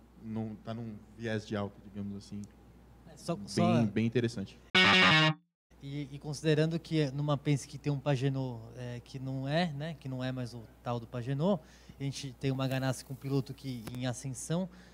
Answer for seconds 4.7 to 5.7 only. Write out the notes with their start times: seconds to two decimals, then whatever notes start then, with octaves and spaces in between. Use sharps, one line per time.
4.75 F#3
4.84 G2
4.93 F#3
5.02 F#2
5.11 D#3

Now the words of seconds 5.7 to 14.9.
E, e, considerando que numa Pense que tem um Pagenot é, que não é, né, que não é mais o tal do Pagenot, a gente tem uma Ganassi com um piloto que em ascensão,